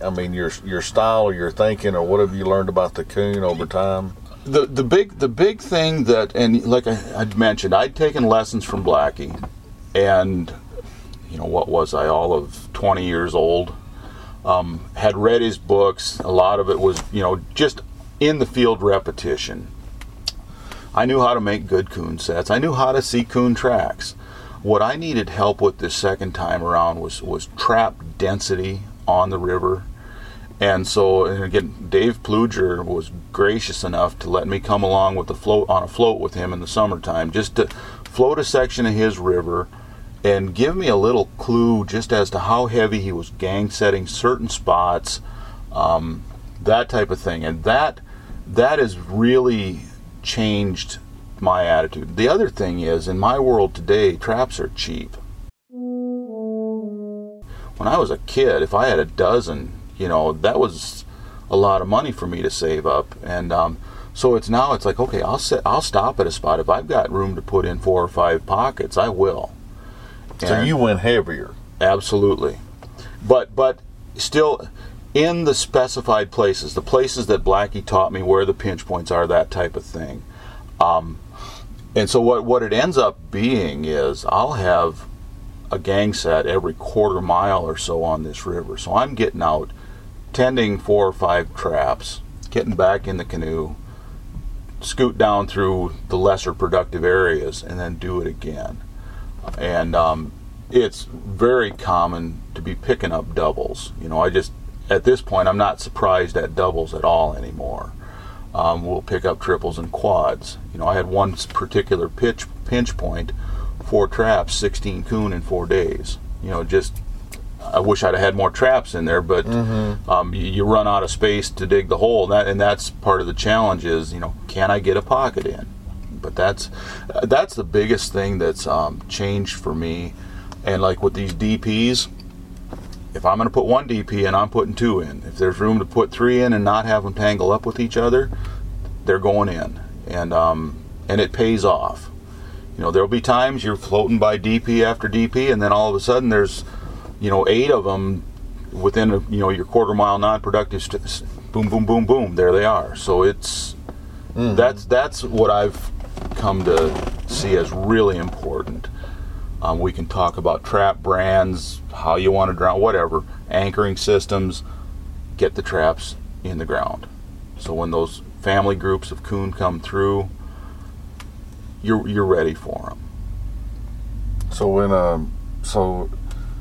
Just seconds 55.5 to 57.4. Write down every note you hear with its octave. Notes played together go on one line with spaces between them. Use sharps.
B3
A3
G#3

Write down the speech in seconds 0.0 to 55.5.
I mean, your your style or your thinking, or what have you learned about the coon over time? The the big the big thing that and like I, I'd mentioned, I'd taken lessons from Blackie, and you know what was I all of twenty years old. Um, had read his books. A lot of it was you know just in the field repetition. I knew how to make good coon sets. I knew how to see coon tracks. What I needed help with this second time around was was trap density on the river. And so, and again, Dave Pluger was gracious enough to let me come along with the float on a float with him in the summertime, just to float a section of his river and give me a little clue just as to how heavy he was gang setting certain spots, um, that type of thing. And that that has really changed my attitude. The other thing is, in my world today, traps are cheap.